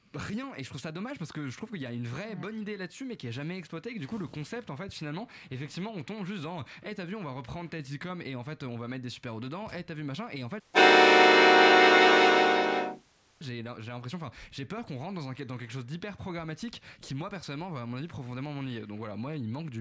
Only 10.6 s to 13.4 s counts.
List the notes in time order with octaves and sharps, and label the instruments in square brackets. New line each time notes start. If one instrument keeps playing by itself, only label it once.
[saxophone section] D3 G3 A#3 C4 D#4 F#4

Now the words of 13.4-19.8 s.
j'ai j'ai l'impression enfin j'ai peur qu'on rentre dans, un, dans quelque chose d'hyper programmatique qui moi personnellement va à mon avis profondément m'ennuyer donc voilà moi il manque du